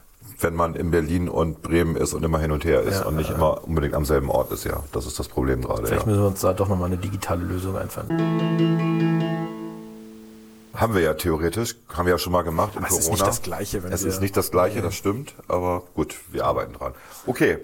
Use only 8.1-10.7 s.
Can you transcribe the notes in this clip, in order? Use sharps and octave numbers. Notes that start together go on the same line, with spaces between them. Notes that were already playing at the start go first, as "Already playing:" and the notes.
Already playing: E3
A3
E3
E3
A3
E3
E3